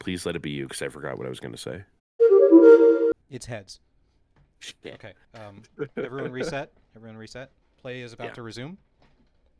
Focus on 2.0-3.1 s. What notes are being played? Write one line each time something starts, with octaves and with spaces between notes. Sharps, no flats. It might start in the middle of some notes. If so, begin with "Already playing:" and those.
A#4
G4
C#5
E4
A#4